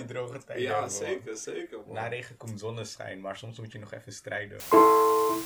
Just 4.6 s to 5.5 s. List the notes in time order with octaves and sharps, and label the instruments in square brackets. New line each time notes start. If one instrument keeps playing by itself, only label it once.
[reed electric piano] E4 A4 C6